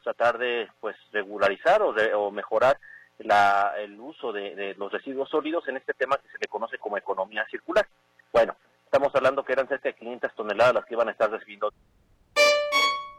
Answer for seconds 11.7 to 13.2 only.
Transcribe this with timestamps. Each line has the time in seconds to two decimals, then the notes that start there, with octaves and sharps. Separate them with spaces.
12.37 D5
12.72 C#6